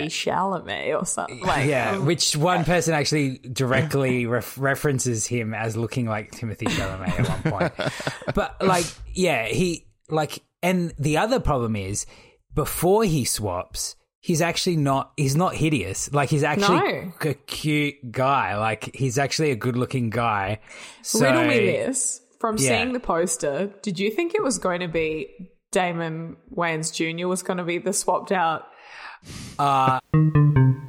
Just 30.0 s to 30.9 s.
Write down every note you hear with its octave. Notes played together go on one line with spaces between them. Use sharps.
D#3
D3
C3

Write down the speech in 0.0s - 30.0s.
Chalamet or something. Like yeah, um, which one person actually directly ref- references him as looking like Timothée Chalamet at one point. but like, yeah, he like, and the other problem is before he swaps, he's actually not. He's not hideous. Like he's actually No. a cute guy. Like he's actually a good-looking guy. So, riddle me this from Yeah. seeing the poster. Did you think it was going to be Damon Wayans Jr. was going to be the swapped out? Uh,